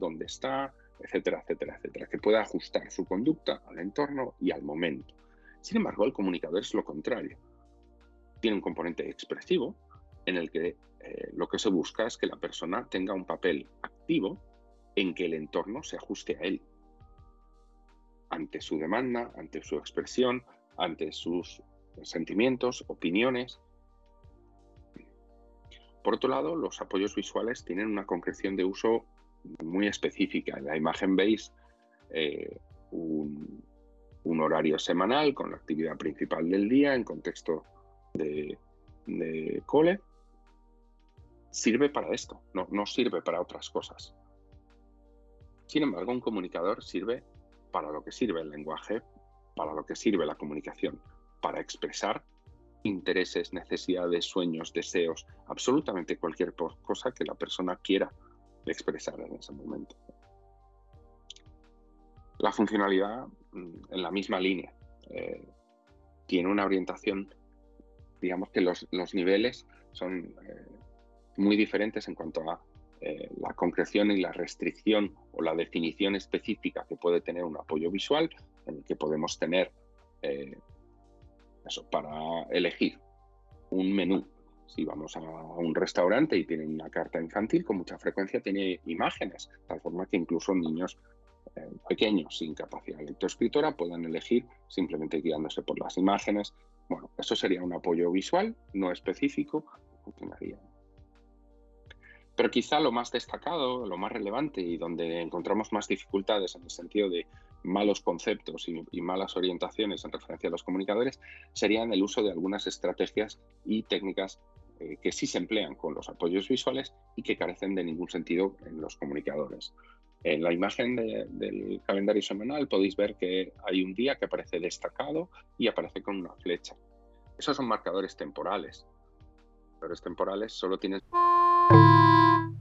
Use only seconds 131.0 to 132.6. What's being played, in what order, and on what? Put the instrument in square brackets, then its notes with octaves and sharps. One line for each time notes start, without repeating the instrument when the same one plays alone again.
[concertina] F4
[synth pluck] A2 D3 [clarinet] E4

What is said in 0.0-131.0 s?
dónde está, etcétera, etcétera, etcétera, que pueda ajustar su conducta al entorno y al momento. Sin embargo, el comunicador es lo contrario tiene un componente expresivo en el que eh, lo que se busca es que la persona tenga un papel activo en que el entorno se ajuste a él. ante su demanda, ante su expresión, ante sus sentimientos, opiniones. Por otro lado, los apoyos visuales tienen una concreción de uso muy específica. En la imagen veis eh, un, horario semanal con la actividad principal del día en contexto de, cole. Sirve para esto, no, no sirve para otras cosas. Sin embargo, un comunicador sirve para lo que sirve el lenguaje, para lo que sirve la comunicación, para expresar intereses, necesidades, sueños, deseos, absolutamente cualquier cosa que la persona quiera expresar en ese momento. La funcionalidad mm, en la misma línea. Eh, tiene una orientación, digamos que los, niveles son eh, muy diferentes en cuanto a eh, la concreción y la restricción o la definición específica que puede tener un apoyo visual, en el que podemos tener eso, para elegir un menú. Si vamos a un restaurante y tienen una carta infantil, con mucha frecuencia tiene imágenes, de tal forma que incluso niños eh, pequeños sin capacidad lectoescritora puedan elegir simplemente guiándose por las imágenes. Bueno, eso sería un apoyo visual, no específico, funcionaría pero quizá lo más destacado, lo más relevante y donde encontramos más dificultades en el sentido de malos conceptos y, malas orientaciones en referencia a los comunicadores sería en el uso de algunas estrategias y técnicas eh, que sí se emplean con los apoyos visuales y que carecen de ningún sentido en los comunicadores. En la imagen del calendario semanal podéis ver que hay un día que aparece destacado y aparece con una flecha. Esos son marcadores temporales marcadores temporales solo tienen